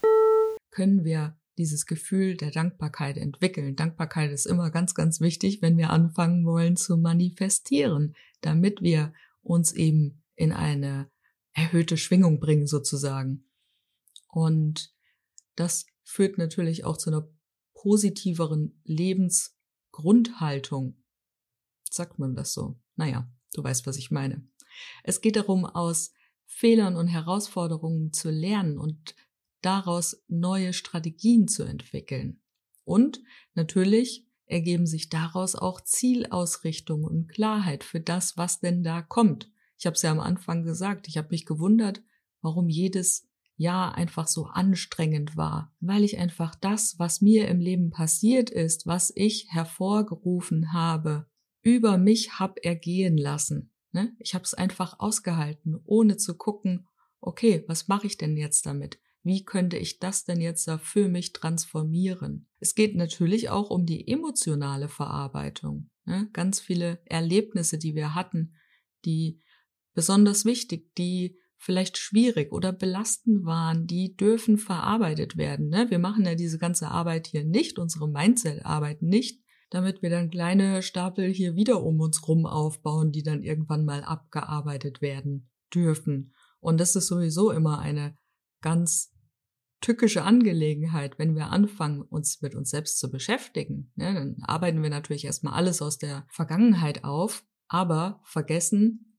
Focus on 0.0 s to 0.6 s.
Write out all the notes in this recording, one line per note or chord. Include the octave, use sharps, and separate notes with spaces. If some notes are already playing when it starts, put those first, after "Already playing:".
A4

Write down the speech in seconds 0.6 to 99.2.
können wir dieses Gefühl der Dankbarkeit entwickeln. Dankbarkeit ist immer ganz, ganz wichtig, wenn wir anfangen wollen zu manifestieren, damit wir uns eben in eine erhöhte Schwingung bringen sozusagen. Und das führt natürlich auch zu einer positiveren Lebensgrundhaltung. Sagt man das so? Naja, du weißt, was ich meine. Es geht darum, aus Fehlern und Herausforderungen zu lernen und daraus neue Strategien zu entwickeln. Und natürlich ergeben sich daraus auch Zielausrichtung und Klarheit für das, was denn da kommt. Ich habe es ja am Anfang gesagt, ich habe mich gewundert, warum jedes Jahr einfach so anstrengend war, weil ich einfach das, was mir im Leben passiert ist, was ich hervorgerufen habe, über mich hab ergehen lassen. Ne? Ich habe es einfach ausgehalten, ohne zu gucken, okay, was mache ich denn jetzt damit? Wie könnte ich das denn jetzt da für mich transformieren? Es geht natürlich auch um die emotionale Verarbeitung. Ne? Ganz viele Erlebnisse, die wir hatten, die besonders wichtig, die vielleicht schwierig oder belastend waren, die dürfen verarbeitet werden. Ne? Wir machen ja diese ganze Arbeit hier nicht, unsere Mindset-Arbeit nicht, damit wir dann kleine Stapel hier wieder um uns rum aufbauen, die dann irgendwann mal abgearbeitet werden dürfen. Und das ist sowieso immer eine ganz tückische Angelegenheit, wenn wir anfangen, uns mit uns selbst zu beschäftigen. Ne, dann arbeiten wir natürlich erstmal alles aus der Vergangenheit auf, aber vergessen,